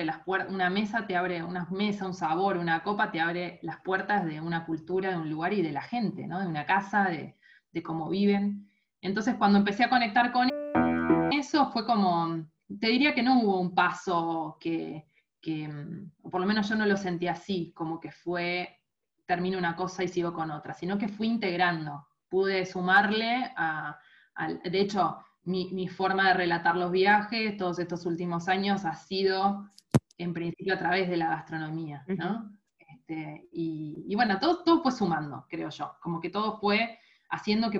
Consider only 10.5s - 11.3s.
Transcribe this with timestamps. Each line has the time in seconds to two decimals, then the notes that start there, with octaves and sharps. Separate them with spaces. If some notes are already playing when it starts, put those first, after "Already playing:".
Already playing: D4
10.75 E2
11.10 E3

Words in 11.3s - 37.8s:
eso, fue como, te diría que no hubo un paso que, o por lo menos yo no lo sentí así, como que fue, termino una cosa y sigo con otra, sino que fui integrando, pude sumarle a, de hecho, mi, forma de relatar los viajes todos estos últimos años ha sido, en principio, a través de la gastronomía, ¿no? Este, y, bueno, todo, todo fue sumando, creo yo, como que todo fue haciendo que